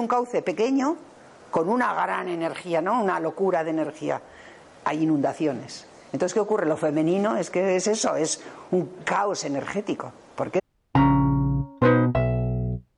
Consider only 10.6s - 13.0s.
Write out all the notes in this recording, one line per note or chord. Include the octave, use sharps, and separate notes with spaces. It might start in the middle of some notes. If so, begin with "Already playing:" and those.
A#1 C#3 C#4 A#5
B2 D#4 B4 C5
B1 E5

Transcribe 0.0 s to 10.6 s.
un cauce pequeño con una gran energía, ¿no? Una locura de energía. Hay inundaciones. Entonces, ¿qué ocurre? Lo femenino es que es eso, es un caos energético, porque